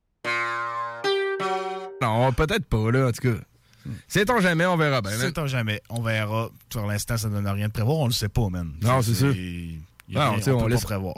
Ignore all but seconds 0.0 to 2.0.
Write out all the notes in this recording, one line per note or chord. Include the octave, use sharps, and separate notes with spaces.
A#2
G4
F#3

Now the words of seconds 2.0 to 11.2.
Non, non, peut-être pas, là, en tout cas. Sait-on jamais, on verra bien. man. C'est jamais. On verra. Pour l'instant, ça donne rien de prévoir. On le sait pas, man. Non, c'est ça. Non, rien, tu sais, on on, laisse, prévoir.